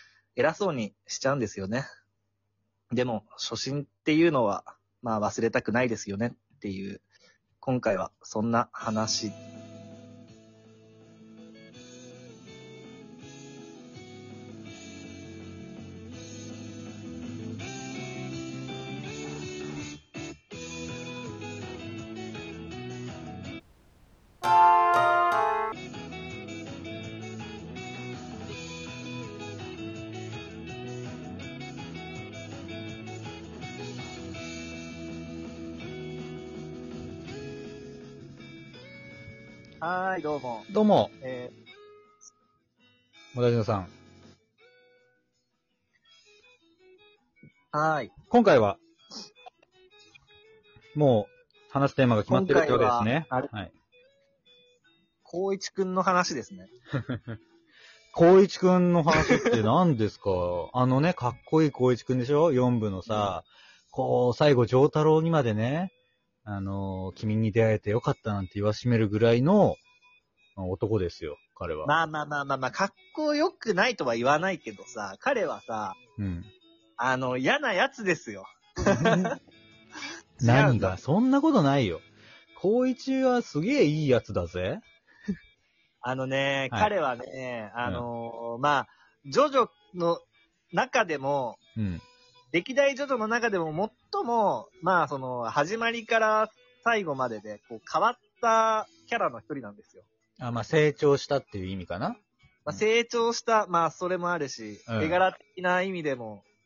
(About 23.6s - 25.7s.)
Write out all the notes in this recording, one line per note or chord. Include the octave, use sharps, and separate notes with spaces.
F4 G4 A4
A#4 D#5
A3 G#4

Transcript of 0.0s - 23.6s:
偉そうにしちゃうんですよね。でも、初心っていうのは、まあ忘れたくないですよねっていう、今回はそんな話。